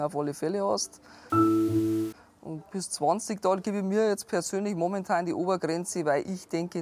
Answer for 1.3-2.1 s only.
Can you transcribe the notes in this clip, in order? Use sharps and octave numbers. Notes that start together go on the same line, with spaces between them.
A2 E6
A2